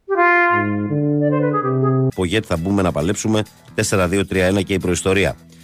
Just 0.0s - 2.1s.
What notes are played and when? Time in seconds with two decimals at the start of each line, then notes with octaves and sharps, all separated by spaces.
0.08 G4
0.16 F4
0.52 G#2
0.90 D3
1.19 D5
1.31 C5
1.41 B4
1.52 G#4
1.63 C3 G4
1.81 G#4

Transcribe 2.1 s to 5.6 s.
Πογέτ θα μπούμε να παλέψουμε 4-2-3-1 και η προϊστορία.